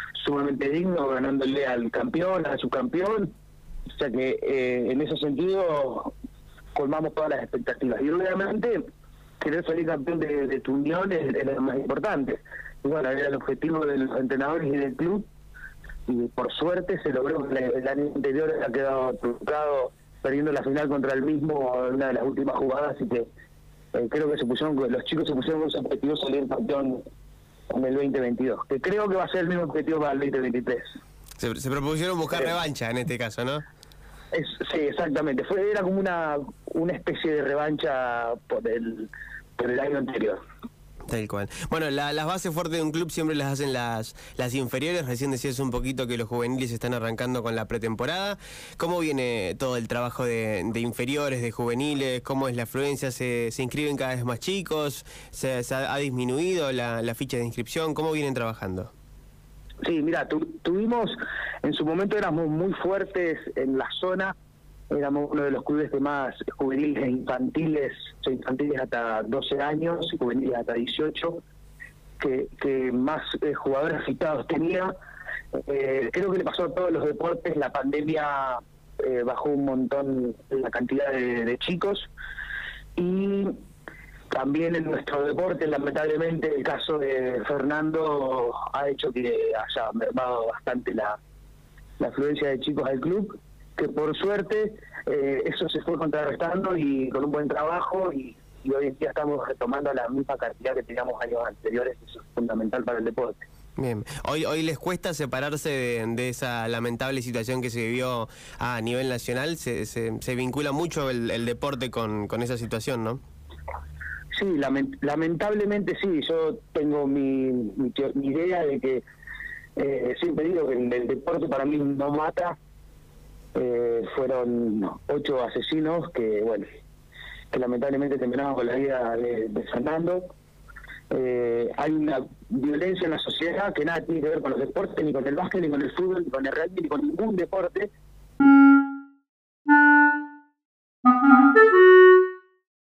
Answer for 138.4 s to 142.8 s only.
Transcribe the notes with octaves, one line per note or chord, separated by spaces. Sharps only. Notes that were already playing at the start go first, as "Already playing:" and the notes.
Already playing: C#4
D4
B3
C#4
B3
C#4
A4
F#4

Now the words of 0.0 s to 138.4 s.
sumamente digno, ganándole al campeón, al subcampeón. O sea que eh, en ese sentido colmamos todas las expectativas. Y obviamente querer salir campeón de, de tu unión es, es, lo más importante. Y bueno, era el objetivo de los entrenadores y del club. Y por suerte se logró. El, el año anterior ha quedado trucado perdiendo la final contra el mismo en una de las últimas jugadas. Así que eh, creo que se pusieron, los chicos se pusieron con ese objetivo salir campeón en el 2022, que creo que va a ser el mismo objetivo para el 2023. Se, se propusieron buscar revancha en este caso, ¿no? Es, sí, exactamente. Fue era como una una especie de revancha por el por el año anterior. Tal cual. Bueno, la, las bases fuertes de un club siempre las hacen las, las inferiores. Recién decías un poquito que los juveniles están arrancando con la pretemporada. ¿Cómo viene todo el trabajo de, de inferiores, de juveniles? ¿Cómo es la afluencia? ¿Se, se inscriben cada vez más chicos? ¿Se, se ha disminuido la, la, ficha de inscripción? ¿Cómo vienen trabajando? Sí, mira, tu, tuvimos, en su momento éramos muy fuertes en la zona éramos uno de los clubes de más juveniles e infantiles, infantiles hasta 12 años juveniles hasta 18, que, que más eh, jugadores afectados tenía. Eh, creo que le pasó a todos los deportes, la pandemia eh, bajó un montón la cantidad de, de, chicos y también en nuestro deporte, lamentablemente, el caso de Fernando ha hecho que haya mermado bastante la, la afluencia de chicos al club que por suerte eh, eso se fue contrarrestando y con un buen trabajo y, y, hoy en día estamos retomando la misma cantidad que teníamos años anteriores, eso es fundamental para el deporte. Bien, hoy hoy les cuesta separarse de, de esa lamentable situación que se vivió a nivel nacional, se, se, se vincula mucho el, el deporte con, con, esa situación, ¿no? Sí, lament lamentablemente sí, yo tengo mi, mi, mi idea de que eh, siempre digo que el, el deporte para mí no mata, eh, fueron ocho asesinos que, bueno, que lamentablemente terminaron con la vida de, Fernando. Eh, hay una violencia en la sociedad que nada tiene que ver con los deportes, ni con el básquet, ni con el fútbol, ni con el rugby, ni con ningún deporte.